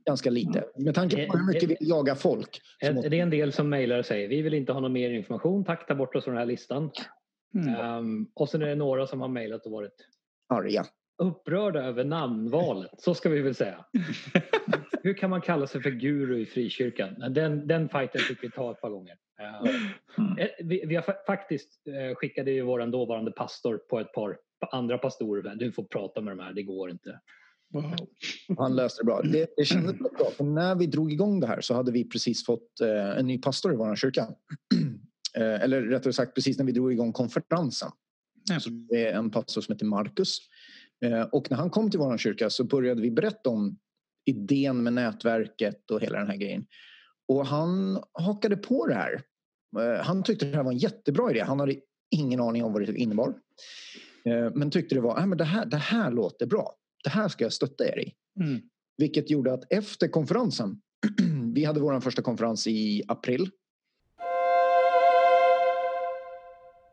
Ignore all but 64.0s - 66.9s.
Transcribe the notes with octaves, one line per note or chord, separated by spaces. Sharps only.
C5 F5